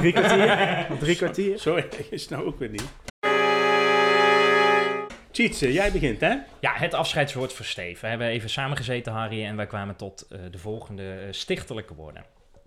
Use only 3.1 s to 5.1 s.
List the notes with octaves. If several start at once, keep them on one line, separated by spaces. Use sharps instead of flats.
C3 F#3 G#4 D5 G#5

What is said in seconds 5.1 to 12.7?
Tjitse, jij begint, hè? Ja, het afscheidswoord voor Steve. We hebben even samengezeten, Harry, en wij kwamen tot eh, de volgende eh, stichtelijke woorden.